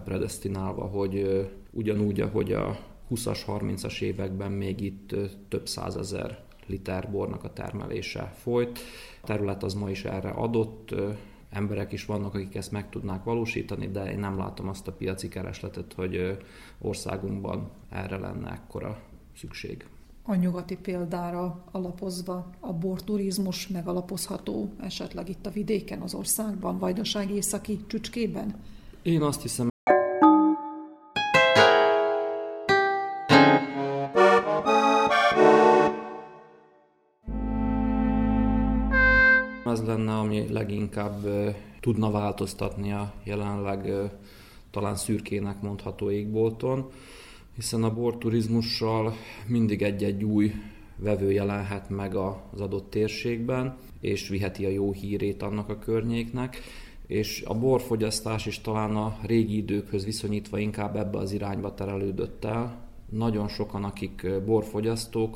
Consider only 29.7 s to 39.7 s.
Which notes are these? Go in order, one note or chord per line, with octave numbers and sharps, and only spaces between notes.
F#4 D5 D#5 F#5 G5
D#4 D#6
G#5
C5 E5
E4 G#4 A#4 C#5 F#5 G5
G4
D3 F3 C4 C#4 D#4 G#4
C#3
G3 F#4 A#4 D5
D#3 G#3
A3 C#4 D#6
D5 F5 G5 C#6
D3 D#3 A3 F#4
G#1 A3 C4
C5